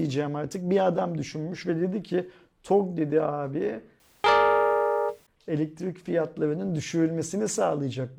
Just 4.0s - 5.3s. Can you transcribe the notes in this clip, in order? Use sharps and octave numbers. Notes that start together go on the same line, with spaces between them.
G#4 A#4 D5